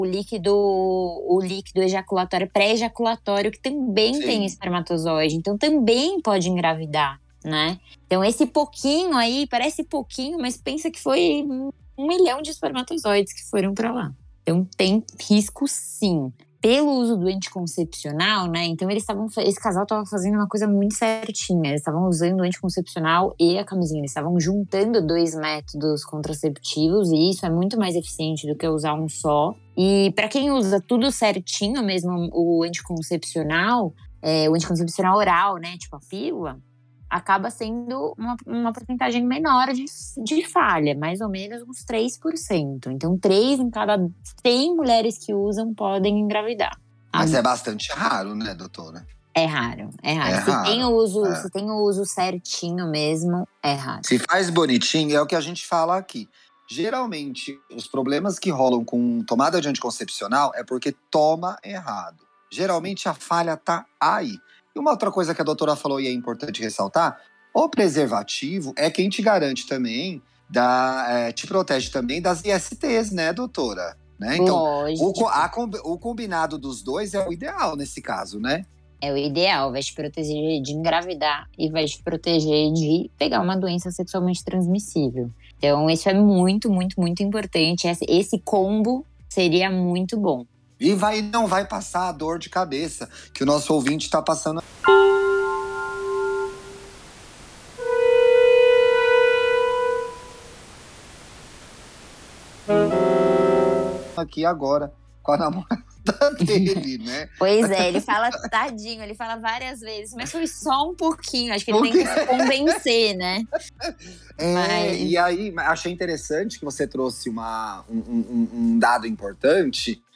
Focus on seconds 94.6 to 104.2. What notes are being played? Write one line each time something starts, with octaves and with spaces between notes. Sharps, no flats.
G4 A5 C6 F6
A#4 B4
E2 G#3
E2 F#3 G3 C4 E5